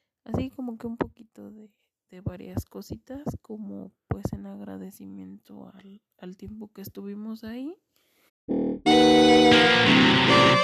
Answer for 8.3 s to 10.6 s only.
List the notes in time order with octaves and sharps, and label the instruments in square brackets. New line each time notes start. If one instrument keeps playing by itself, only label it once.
[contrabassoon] D#1
[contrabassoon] D#2 [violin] B4 F#5
[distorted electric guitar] F3 A#3
[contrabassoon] D1 [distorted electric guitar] C3 F#3
[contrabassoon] A1 [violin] C5 D5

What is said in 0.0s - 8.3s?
así como que un poquito de, de varias cositas como pues en agradecimiento al, al tiempo que estuvimos ahí.